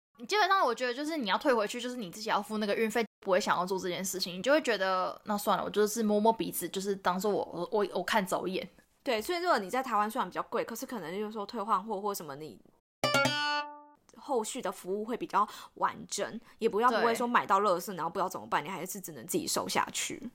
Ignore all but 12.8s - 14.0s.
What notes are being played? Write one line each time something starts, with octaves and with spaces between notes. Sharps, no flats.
D5
C#4
D4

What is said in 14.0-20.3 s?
后续的服务会比较完整，也不要不会说买到乐色，然后不知道怎么办，你还是只能自己收下去。